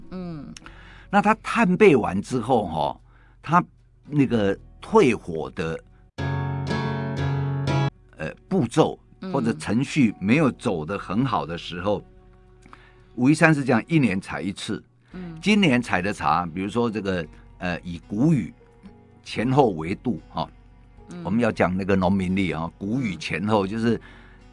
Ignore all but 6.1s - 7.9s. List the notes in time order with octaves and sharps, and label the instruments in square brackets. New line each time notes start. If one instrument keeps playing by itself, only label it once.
[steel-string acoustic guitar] F#2 C#3 F#3 A3
F#2 C#3 F#3 A3
F#2 C#3 F#3 A3
C#3 F#3 C#4 E4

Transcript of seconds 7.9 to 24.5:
呃步骤或者程序没有走的很好的时候，嗯、武夷山是这样，一年采一次。嗯，今年采的茶，比如说这个呃，以谷雨前后为度哈，嗯、我们要讲那个农民历啊，谷雨前后就是。